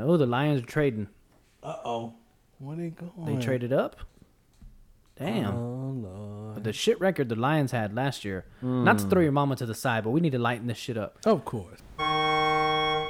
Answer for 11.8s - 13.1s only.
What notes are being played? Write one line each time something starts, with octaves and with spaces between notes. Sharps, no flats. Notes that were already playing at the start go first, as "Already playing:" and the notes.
D#3 C#6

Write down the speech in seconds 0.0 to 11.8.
Oh, the Lions are trading. Uh oh. Where they going? They traded up. Damn. Oh lord. the shit record the Lions had last year. Not to throw your mama to the side, but we need to lighten this shit up. Of course.